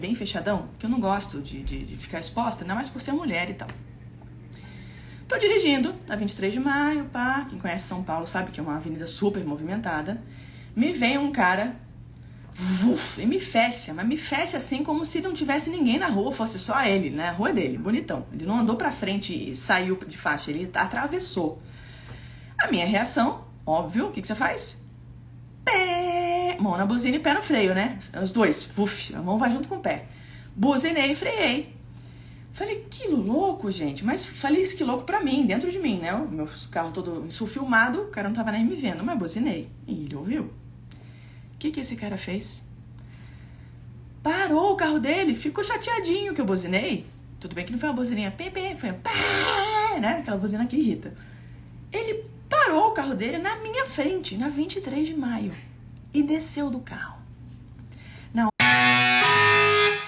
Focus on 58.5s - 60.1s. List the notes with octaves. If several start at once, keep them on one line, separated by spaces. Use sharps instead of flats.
B2 F#4
G#4 B5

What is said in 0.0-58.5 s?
bem fechadão, que eu não gosto de, de, de ficar exposta, ainda mais por ser mulher e tal. Tô dirigindo na 23 de maio, pá. Quem conhece São Paulo sabe que é uma avenida super movimentada. Me vem um cara uf, e me fecha, mas me fecha assim como se não tivesse ninguém na rua, fosse só ele, né? A rua dele, bonitão. Ele não andou pra frente e saiu de faixa, ele atravessou. A minha reação, óbvio, o que, que você faz? Pé, mão na buzina e pé no freio, né? Os dois, uf, a mão vai junto com o pé. Buzinei e freiei. Falei, que louco, gente. Mas falei isso que louco pra mim, dentro de mim, né? O meu carro todo filmado, o cara não tava nem me vendo, mas buzinei. E ele ouviu. O que, que esse cara fez? Parou o carro dele, ficou chateadinho que eu buzinei. Tudo bem que não foi uma buzininha pim, foi um né? Aquela buzina que irrita. Ele parou o carro dele na minha frente, na 23 de maio, e desceu do carro. Na